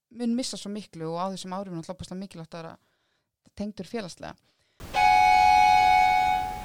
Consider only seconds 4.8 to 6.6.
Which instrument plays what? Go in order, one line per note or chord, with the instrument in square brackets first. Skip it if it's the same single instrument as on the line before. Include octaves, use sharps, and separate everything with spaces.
[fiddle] F#5 G#5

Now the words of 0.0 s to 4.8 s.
mun missa svo miklu og á þessum árum er náttúrulega mikilvægt að vera tengdur félagslega.